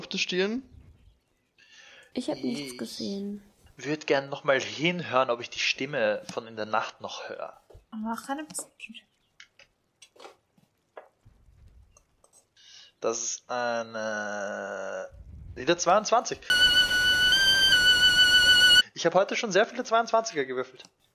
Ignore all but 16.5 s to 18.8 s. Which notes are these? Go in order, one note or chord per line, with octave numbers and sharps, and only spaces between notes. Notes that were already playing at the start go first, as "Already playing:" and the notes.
Already playing: F#6
F#6
G6
F#6